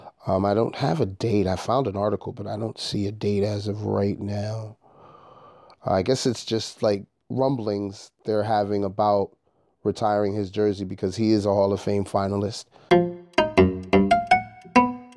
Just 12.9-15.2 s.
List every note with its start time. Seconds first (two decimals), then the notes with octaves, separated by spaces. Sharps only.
12.91 F3
13.38 D#4
13.58 F#2
13.93 G2
14.11 F5
14.31 F#5
14.76 B3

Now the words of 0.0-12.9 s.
Um, I don't have a date. I found an article, but I don't see a date as of right now. I guess it's just like rumblings they're having about retiring his jersey because he is a Hall of Fame finalist.